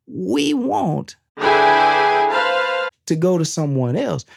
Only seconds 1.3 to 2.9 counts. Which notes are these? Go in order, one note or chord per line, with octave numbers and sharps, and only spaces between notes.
D3 E4 G#4 B4 G5 G#5
B4 C5 F5 A5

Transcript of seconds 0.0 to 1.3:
We want